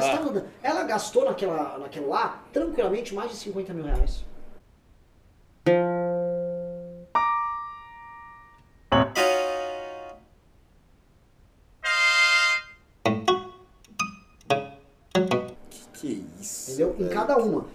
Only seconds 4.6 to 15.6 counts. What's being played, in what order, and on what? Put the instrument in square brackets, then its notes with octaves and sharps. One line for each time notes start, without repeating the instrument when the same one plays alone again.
[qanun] F3
[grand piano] A#5 D6
D#1 A1 C3 C#5 F#7
[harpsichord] C#4 D#4 F4 F#4 D#5 B5
[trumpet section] C5 D#5 F5
[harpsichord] A2
F#4
D#6
C#3
F#3
B2